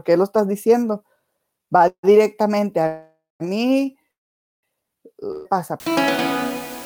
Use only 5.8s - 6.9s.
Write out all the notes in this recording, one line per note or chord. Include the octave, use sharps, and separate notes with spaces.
E4
C#4
B3
B3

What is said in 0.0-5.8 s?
qué lo estás diciendo? Va directamente a mí, pasa,